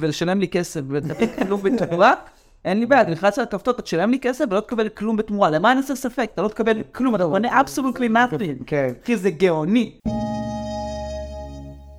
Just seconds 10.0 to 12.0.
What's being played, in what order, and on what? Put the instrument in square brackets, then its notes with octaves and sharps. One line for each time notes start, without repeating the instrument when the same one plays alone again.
[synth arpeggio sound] C#2 [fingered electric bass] A#2 A3 A#3 [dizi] D#5 [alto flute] G#5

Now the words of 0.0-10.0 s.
ולשלם לי כסף ולתת כלום בתמורה? אין לי בעיה, אתה נכנס לכפתור, אתה תשלם לי כסף ולא תקבל כלום בתמורה. למה אני עושה ספק? אתה לא תקבל כלום, אתה קונה absolutely nothing. כן. כי זה גאוני.